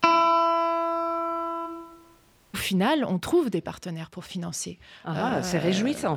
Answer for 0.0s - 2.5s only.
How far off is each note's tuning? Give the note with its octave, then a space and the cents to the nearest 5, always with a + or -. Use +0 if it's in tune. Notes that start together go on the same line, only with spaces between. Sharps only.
E4 +25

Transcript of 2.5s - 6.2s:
final, on trouve des partenaires pour financer. Ah, euh, c'est réjouissant